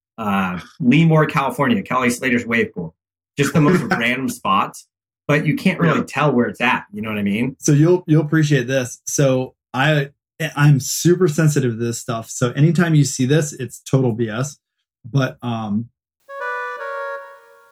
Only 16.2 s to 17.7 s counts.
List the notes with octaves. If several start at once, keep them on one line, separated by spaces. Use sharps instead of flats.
C#5
B4 D5
A#4 C#5